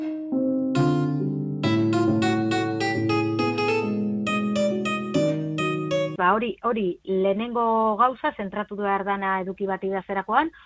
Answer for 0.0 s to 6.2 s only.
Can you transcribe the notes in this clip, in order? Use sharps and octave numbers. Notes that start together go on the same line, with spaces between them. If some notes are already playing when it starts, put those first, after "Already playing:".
Already playing: D#4
C4
D3 F4
G3
A2 E4
F4
A2
F#4
A3 F#4
G4
A2
G#4
B3 G#4
G#4
A4
G#3
G#3 D#5
D5
F#4
D#5
D#3 D5
F#3 D#5
C#5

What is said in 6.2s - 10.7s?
Ba, hori, hori lehenengo gauza zentratu behar dana eduki bat idazerakoan,